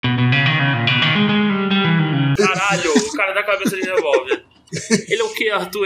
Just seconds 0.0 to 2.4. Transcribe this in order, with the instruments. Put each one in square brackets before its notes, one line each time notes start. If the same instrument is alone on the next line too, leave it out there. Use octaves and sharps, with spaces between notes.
[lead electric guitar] B2
B2
C#3
D#3
C#3
A#2
B2
D#3
G#3
G#3
G3
G3
E3
D#3
C#3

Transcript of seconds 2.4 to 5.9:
Caralho, o cara da cabeça de revólver. Ele é o que, Arthur?